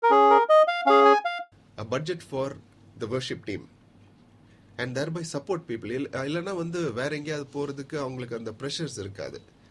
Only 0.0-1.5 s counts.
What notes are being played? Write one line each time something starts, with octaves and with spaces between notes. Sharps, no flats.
A#4
C#4 G#4
A#4
D#5
F5
C#4 G#4 F5
G#5
F5